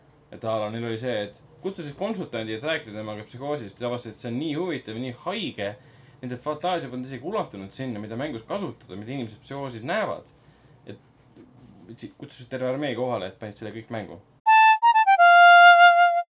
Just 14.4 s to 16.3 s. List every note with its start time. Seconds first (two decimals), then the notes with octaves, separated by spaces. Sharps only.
14.46 A5
14.82 A#5
14.94 A5
15.06 G5
15.18 F5